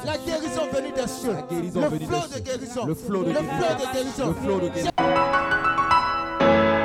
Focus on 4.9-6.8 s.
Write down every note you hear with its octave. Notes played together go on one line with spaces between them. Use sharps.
E2 E3 C#4 F#5 B5
B5 E6
C#6 F#6
F#6
E6
C#6
B5 E6
F#2 E3 A3 C#4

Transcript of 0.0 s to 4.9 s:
La guérison venue des cieux. Le flot de guérison. Le flot de guérison.